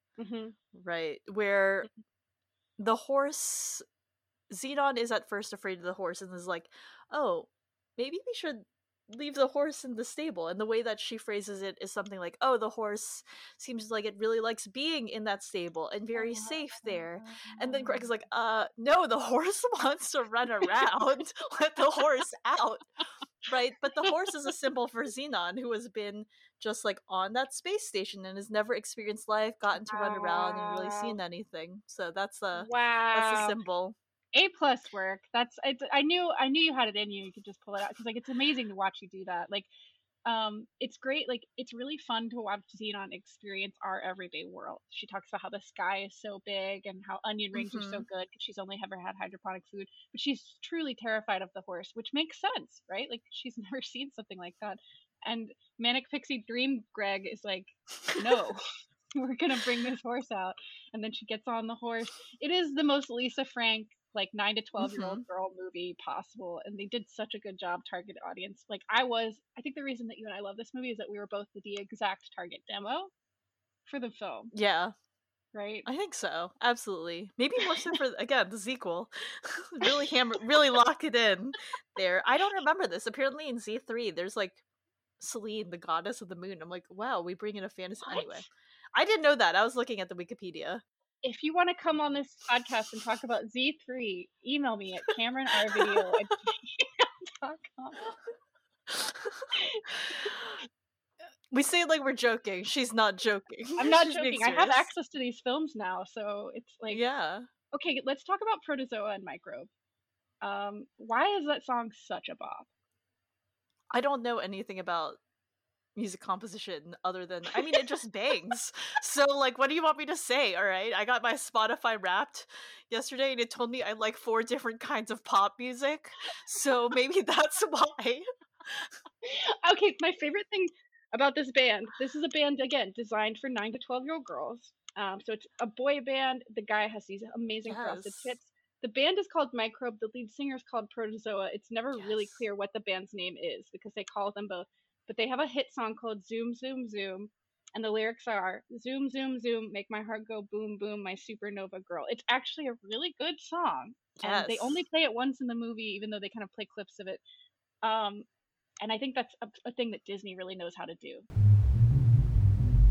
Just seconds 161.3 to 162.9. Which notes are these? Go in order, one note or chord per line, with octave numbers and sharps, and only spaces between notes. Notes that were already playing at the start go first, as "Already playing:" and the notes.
G#2
C2
A#2
C#3
A#2
A1
G2
B2
G1